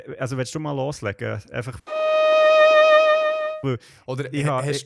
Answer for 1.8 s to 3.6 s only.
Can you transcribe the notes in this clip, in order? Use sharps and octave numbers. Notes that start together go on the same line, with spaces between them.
D#5